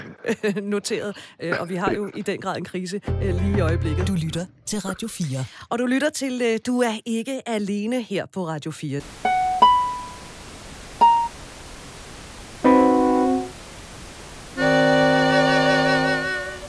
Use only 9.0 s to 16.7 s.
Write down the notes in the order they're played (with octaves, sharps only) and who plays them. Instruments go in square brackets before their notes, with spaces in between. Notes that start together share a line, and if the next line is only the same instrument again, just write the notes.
[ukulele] F#5
B5
A#5
[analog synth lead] C4 [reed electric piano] D#4 B4 B5 [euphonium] F#4
[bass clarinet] D#3 [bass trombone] C4 [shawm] F#4 [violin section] D5